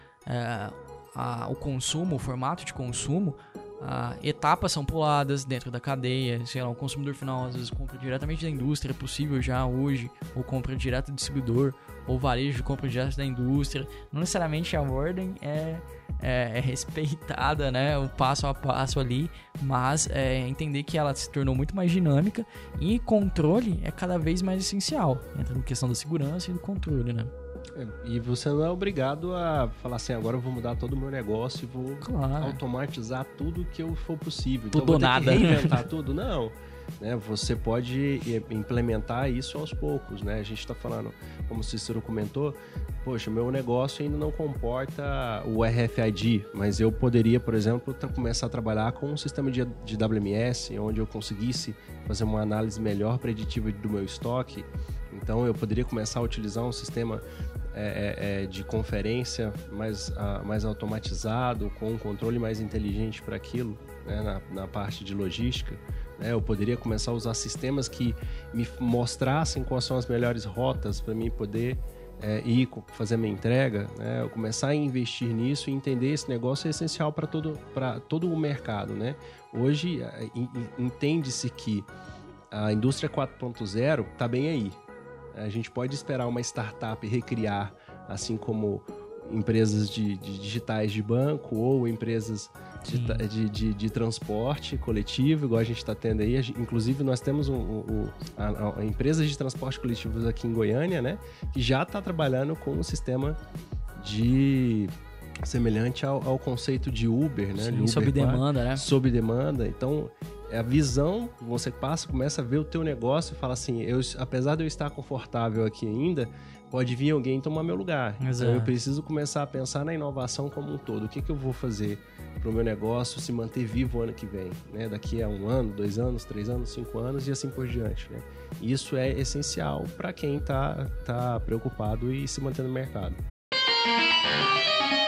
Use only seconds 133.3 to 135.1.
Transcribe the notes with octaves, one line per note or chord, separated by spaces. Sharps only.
C5
A#4
A#3
E4
B5
D2
G4
E5
D#5
C#4
D#5